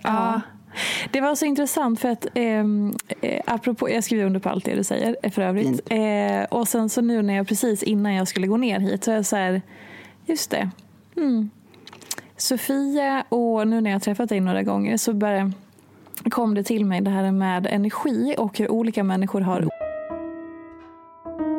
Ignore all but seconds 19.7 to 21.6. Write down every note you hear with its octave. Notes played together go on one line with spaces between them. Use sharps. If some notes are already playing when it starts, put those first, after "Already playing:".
Already playing: E5
D#5
E4
E4
D#4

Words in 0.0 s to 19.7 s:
Ja. Det var så intressant för att, ehm, eh, apropå, jag skriver under på allt det du säger eh, för övrigt. Eh, och sen så nu när jag precis innan jag skulle gå ner hit så är jag så här, just det. Mm. Sofia och nu när jag träffat dig några gånger så bara kom det till mig det här med energi och hur olika människor har Mm.